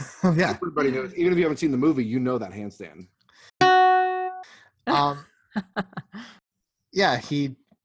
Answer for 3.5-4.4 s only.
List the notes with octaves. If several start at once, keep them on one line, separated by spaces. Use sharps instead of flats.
F#4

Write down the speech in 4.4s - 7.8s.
Um, yeah, he